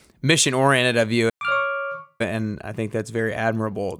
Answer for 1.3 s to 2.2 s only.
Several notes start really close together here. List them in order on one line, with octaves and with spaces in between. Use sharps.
D6 F6 C#5 C#6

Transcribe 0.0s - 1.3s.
mission oriented of you.